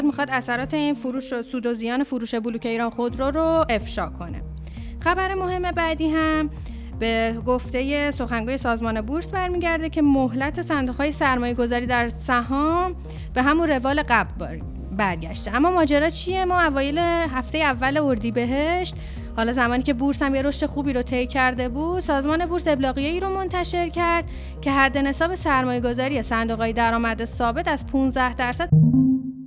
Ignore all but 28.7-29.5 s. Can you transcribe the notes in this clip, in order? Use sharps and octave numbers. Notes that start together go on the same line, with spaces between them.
D#3
A#3
C4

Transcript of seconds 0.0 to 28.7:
می‌خواد اثرات این فروش و سود و زیان فروش بلوک ایران خودرو رو افشا کنه. خبر مهم بعدی هم به گفته سخنگوی سازمان بورس برمیگرده که مهلت صندوق های سرمایه گذاری در سهام به همون روال قبل بر- برگشته. اما ماجرا چیه؟ ما اوایل هفته اول اردیبهشت حالا زمانی که بورس هم یه رشد خوبی رو طی کرده بود سازمان بورس ابلاغیه ای رو منتشر کرد که حد نصاب سرمایه گذاری صندوق درآمد ثابت از 15 درصد